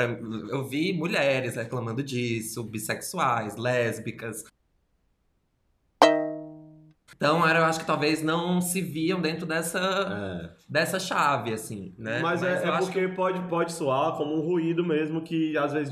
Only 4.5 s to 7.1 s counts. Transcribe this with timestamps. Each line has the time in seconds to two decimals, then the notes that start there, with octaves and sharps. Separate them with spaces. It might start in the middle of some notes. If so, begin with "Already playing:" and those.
6.02 D#3 D#5 E5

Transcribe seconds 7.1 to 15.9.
Então, era, eu acho que talvez não se viam dentro dessa, É. dessa chave, assim, né? Mas, é, eu é porque pode, pode soar como um ruído mesmo que às vezes